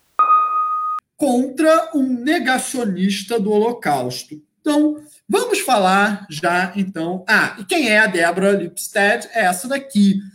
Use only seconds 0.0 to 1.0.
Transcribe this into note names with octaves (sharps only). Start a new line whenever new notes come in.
D#6